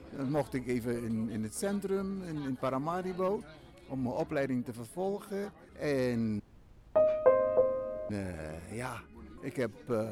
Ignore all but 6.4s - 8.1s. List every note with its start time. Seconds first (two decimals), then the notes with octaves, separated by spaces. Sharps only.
6.96 D#5
7.26 C5
7.57 C5